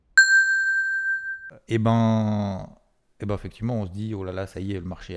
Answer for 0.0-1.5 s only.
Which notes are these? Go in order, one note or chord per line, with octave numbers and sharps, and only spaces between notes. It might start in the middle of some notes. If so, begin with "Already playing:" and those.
G6